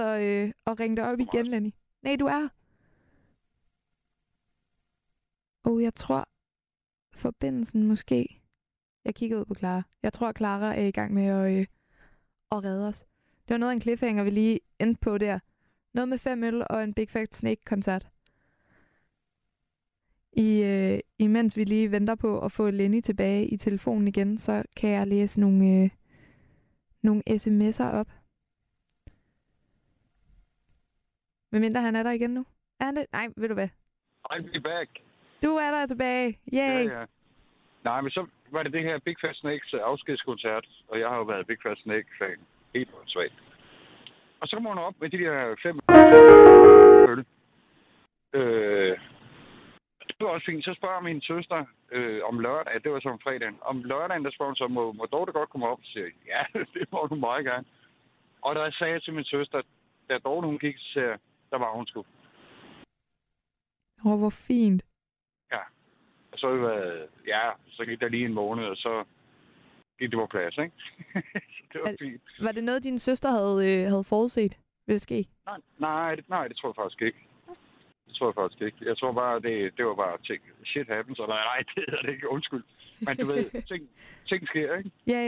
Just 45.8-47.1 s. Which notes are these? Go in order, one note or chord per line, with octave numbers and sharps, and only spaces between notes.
F4
D#4
A#4
G#4
F#4
G#4